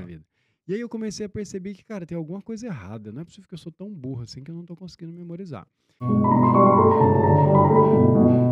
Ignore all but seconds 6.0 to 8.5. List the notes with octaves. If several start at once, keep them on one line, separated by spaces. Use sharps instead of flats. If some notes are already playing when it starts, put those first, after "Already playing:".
Already playing: B2 C#6
G#3
B5
B2 A#5
C6
G3 C#6
C6
B5
A3 A#5
A#5
C#3 A5
A5
D3 A#5
A#5
G3
B5
A3 A#5
B5
B2
B2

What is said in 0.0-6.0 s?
vida. E aí eu comecei a perceber que, cara, tem alguma coisa errada. Não é possível que eu sou tão burro assim que eu não estou conseguindo memorizar.